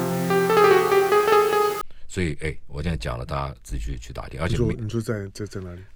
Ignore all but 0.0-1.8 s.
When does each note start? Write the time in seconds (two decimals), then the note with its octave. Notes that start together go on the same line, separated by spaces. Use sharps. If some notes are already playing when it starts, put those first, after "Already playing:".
Already playing: C3 F3
0.30 G4
0.50 A4
0.57 G#4
0.64 G4
0.71 F#4
0.92 G4
1.12 G#4
1.28 A4
1.32 G#4
1.53 G#4